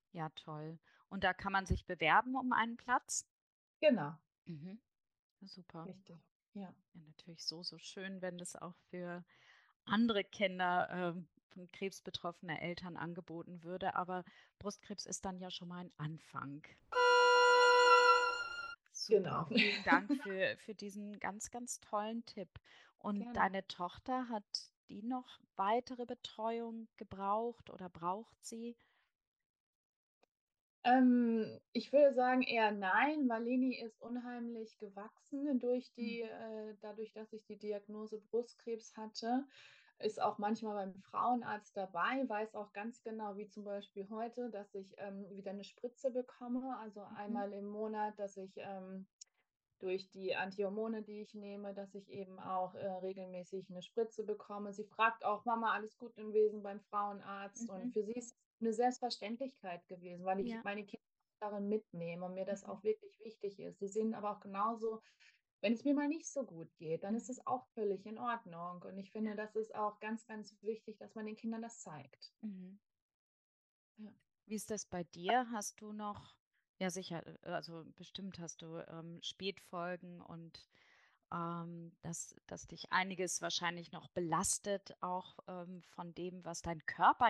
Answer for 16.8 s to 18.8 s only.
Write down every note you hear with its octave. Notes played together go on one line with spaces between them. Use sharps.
B4 F6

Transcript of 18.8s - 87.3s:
Super, Genau. vielen Dank für für diesen ganz, ganz tollen Tipp. Und Gerne. deine Tochter, hat die noch weitere Betreuung gebraucht oder braucht sie? Ähm, ich würde sagen eher nein, weil Leni ist unheimlich gewachsen durch die Mhm. äh, dadurch, dass ich die Diagnose Brustkrebs hatte. Ist auch manchmal beim Frauenarzt dabei, weiß auch ganz genau, wie zum Beispiel heute, dass ich, ähm, wieder 'ne Spritze bekomme, also, Mhm. einmal im Monat, dass ich, ähm, durch die Antihormone, die ich nehme, dass ich eben auch, äh, regelmäßig 'ne Spritze bekomme. Sie fragt auch: „Mama, alles gut gewesen beim Frauenarzt?“ Und Mhm. für sie ist es 'ne Selbstverständlichkeit gewesen, weil ich Ja. meine Kinder darin mitnehme und mir das Mhm. auch wirklich wichtig ist. Sie sehen aber auch genauso, wenn es mir mal nicht so gut geht, dann ist es auch völlig in Ordnung. Und ich finde, das ist auch ganz, ganz wichtig, dass man den Kindern das zeigt. Mhm. Ja. Wie ist das bei dir? Hast du noch ja sicher, äh, also, bestimmt hast du, ähm, Spätfolgen und, ähm, dass dass dich einiges wahrscheinlich noch belastet, auch, ähm, von dem, was dein Körper